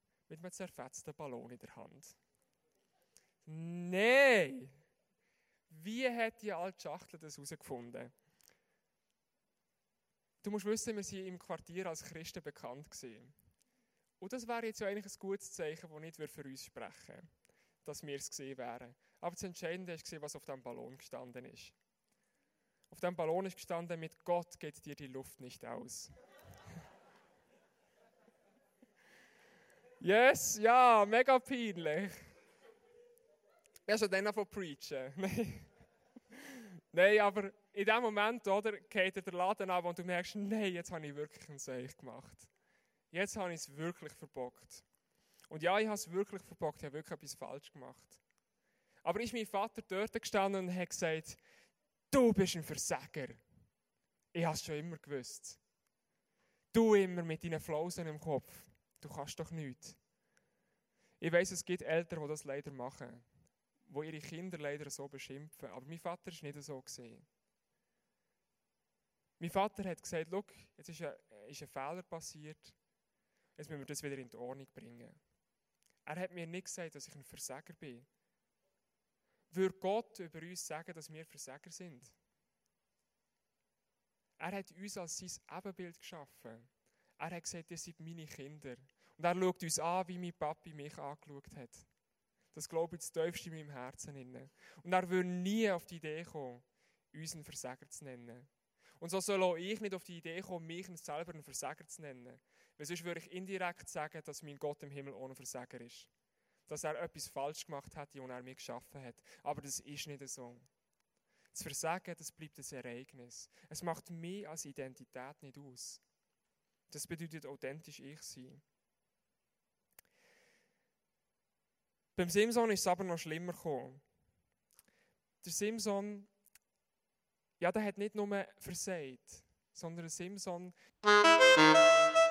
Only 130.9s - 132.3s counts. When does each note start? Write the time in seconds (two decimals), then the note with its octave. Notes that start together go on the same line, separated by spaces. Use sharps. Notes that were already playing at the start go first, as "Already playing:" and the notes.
131.06 G#3
131.24 E4
131.40 C5
131.57 D#3
131.74 E5
132.15 E5